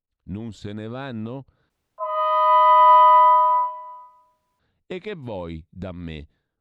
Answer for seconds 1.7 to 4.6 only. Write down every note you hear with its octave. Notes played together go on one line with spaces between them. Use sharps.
D#5 B5